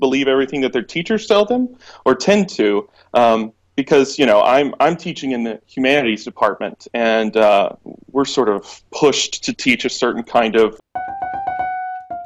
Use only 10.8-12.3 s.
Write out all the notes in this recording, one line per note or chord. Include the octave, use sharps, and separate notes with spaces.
F#5
G5
F#5
G5
F#5
F#5
F5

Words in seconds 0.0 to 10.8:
believe everything that their teachers tell them or tend to. Um, because you know, I'm I'm teaching in the humanities department, and uh, we're sort of pushed to teach a certain kind of